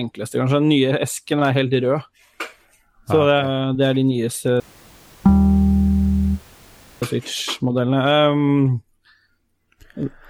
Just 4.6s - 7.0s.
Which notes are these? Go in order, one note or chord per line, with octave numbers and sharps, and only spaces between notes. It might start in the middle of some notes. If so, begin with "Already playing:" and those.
D#2 G3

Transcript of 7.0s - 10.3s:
Switch-modellene. Um,